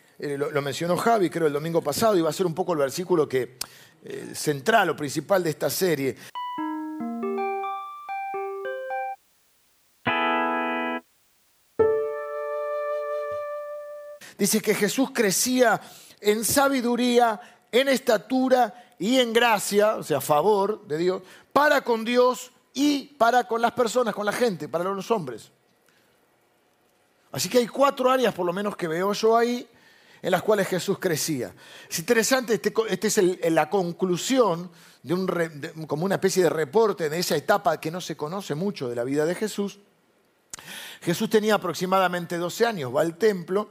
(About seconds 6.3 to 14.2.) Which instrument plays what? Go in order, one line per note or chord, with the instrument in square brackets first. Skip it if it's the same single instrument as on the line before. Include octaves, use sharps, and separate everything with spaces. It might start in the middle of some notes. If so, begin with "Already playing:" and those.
[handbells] B5
D#4
A#3
G4
G5
D6
G5
G4
C5
G5
[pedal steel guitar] B3 E4 G#4 A4
[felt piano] A4 [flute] D5